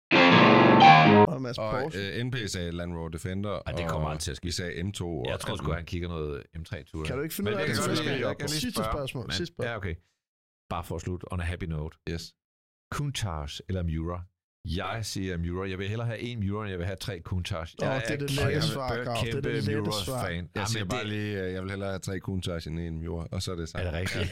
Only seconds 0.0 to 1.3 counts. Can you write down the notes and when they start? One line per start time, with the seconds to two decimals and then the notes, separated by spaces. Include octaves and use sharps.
0.12 F2 F3
0.32 C#2 A#2
0.82 D#2 G5
1.06 G#2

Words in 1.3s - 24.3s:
Og en masse Og Porsche. øh, NP sagde Land Rover Defender, Ej, det kommer og aldrig til at ske. vi sagde M2. og Jeg tror sgu, han kigger noget M3-tur. Kan du ikke finde ud af det? sidste spørgsmål, sidste spørgsmål. Ja, okay. Bare for at slutte, on a happy note. Yes. Countach eller Mura? Jeg siger Mura. Jeg vil hellere have en Mura, end jeg vil have tre Countach. Jeg det er det kæmpe, lette svar, Grav. Det er det lette svar. fan. Jeg Jamen, siger bare det- lige, øh, jeg vil hellere have tre Countach end en Mjord, og så er det sagt. Er det rigtigt?